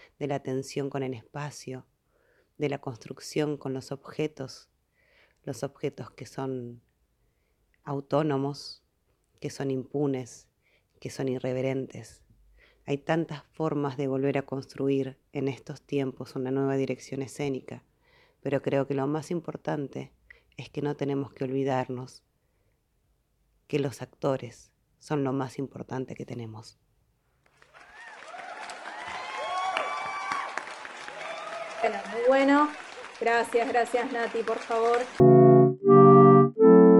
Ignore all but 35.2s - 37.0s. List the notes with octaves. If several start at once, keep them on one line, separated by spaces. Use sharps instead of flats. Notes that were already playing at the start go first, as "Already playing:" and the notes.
Already playing: C#3 E3 A3 C#4 F#4
C#3 F#3 A#3 D4 G4
F#3 A3 C4 E4 A4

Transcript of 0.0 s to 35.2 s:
de la tensión con el espacio, de la construcción con los objetos, los objetos que son autónomos, que son impunes, que son irreverentes. Hay tantas formas de volver a construir en estos tiempos una nueva dirección escénica, pero creo que lo más importante es que no tenemos que olvidarnos que los actores son lo más importante que tenemos. Bueno, muy bueno. Gracias, gracias Nati, por favor.